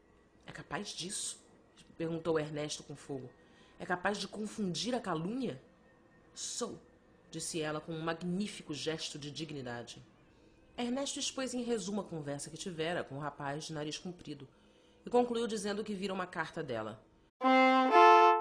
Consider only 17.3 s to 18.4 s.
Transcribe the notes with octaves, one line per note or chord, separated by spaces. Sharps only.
C4 C5
F4 A4